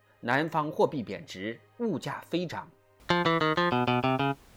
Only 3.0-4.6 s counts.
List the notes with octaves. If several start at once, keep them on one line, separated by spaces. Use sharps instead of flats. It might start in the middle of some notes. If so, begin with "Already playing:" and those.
F3
E3
D#3
F3
B2
B2
C3
C#3